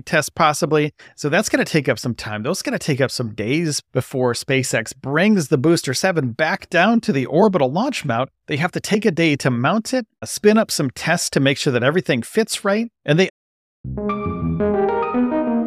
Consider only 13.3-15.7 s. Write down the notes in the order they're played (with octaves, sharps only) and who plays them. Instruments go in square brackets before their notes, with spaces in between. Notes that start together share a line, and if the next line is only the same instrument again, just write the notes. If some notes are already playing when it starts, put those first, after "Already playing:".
[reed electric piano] C2
G#3
D6
F2
E2
G#3
G4
A#4
D#6
B3
D#4
A#3